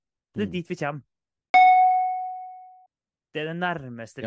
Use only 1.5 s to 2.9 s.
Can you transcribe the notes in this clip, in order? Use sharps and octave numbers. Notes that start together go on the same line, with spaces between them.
F#5